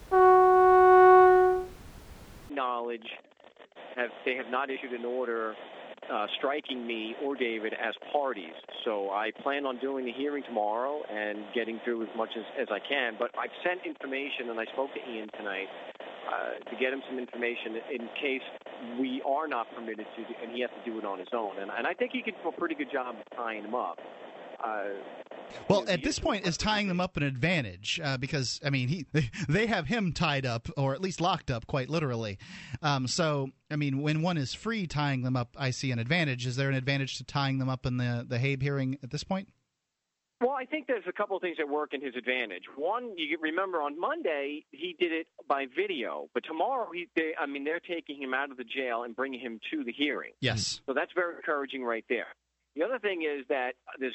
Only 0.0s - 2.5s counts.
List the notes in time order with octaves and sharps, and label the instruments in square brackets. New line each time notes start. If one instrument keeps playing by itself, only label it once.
[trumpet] F#4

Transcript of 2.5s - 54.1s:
knowledge, have they have not issued an order uh, striking me or David as parties. So I plan on doing the hearing tomorrow and getting through as much as, as I can. But I've sent information, and I spoke to Ian tonight uh, to get him some information in case we are not permitted to, and he has to do it on his own. And, and I think he could do a pretty good job of tying them up. Uh, Well, at this point, is tying them up an advantage uh, because I mean, he they have him tied up or at least locked up, quite literally. Um, so, I mean, when one is free tying them up, I see an advantage. Is there an advantage to tying them up in the the Habe hearing at this point? Well, I think there's a couple of things that work in his advantage. One, you remember on Monday he did it by video, but tomorrow he, they, I mean, they're taking him out of the jail and bringing him to the hearing. Yes. So that's very encouraging right there. The other thing is that there's